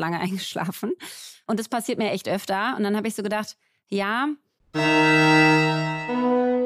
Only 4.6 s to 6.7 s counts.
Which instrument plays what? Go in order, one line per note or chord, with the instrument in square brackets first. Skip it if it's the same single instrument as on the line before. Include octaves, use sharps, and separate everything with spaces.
[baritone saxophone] D#3 [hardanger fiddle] E5 A#5
[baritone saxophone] B3